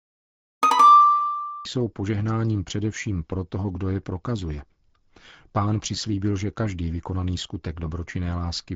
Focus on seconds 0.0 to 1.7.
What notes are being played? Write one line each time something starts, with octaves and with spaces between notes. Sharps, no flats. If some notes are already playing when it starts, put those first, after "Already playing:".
D#6
B5
D6